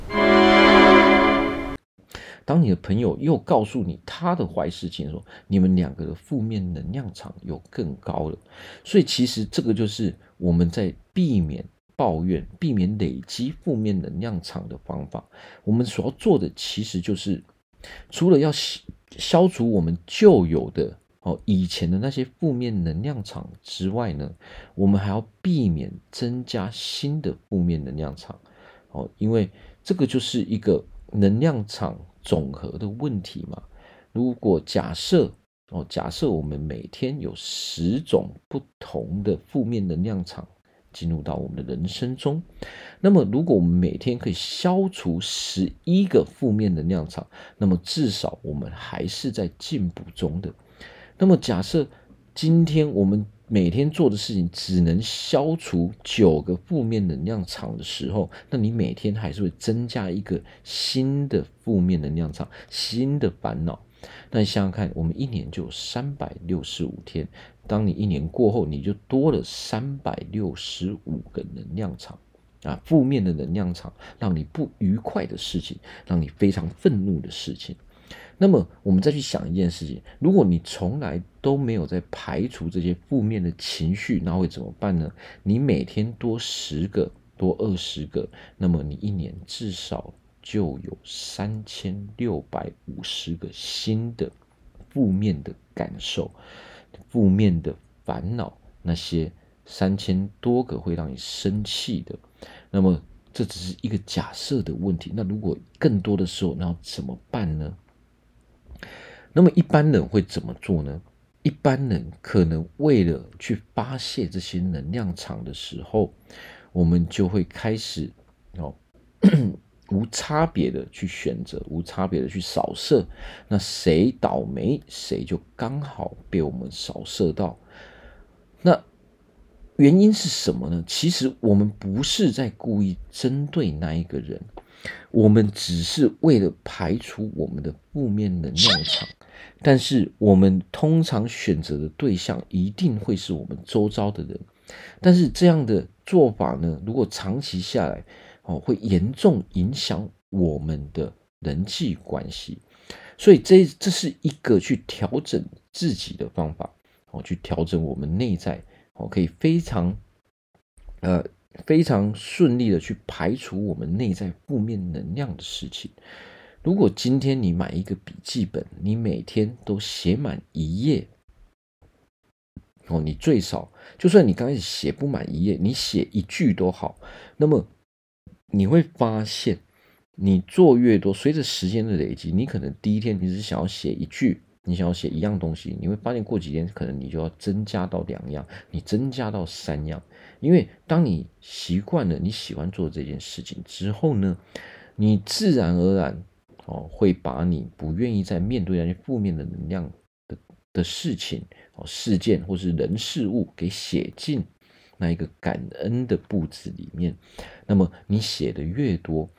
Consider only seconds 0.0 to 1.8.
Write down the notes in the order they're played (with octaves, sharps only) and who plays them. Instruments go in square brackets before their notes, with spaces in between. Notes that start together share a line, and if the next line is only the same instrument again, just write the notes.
[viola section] G#3 C#4 E4 F#4 D5 C6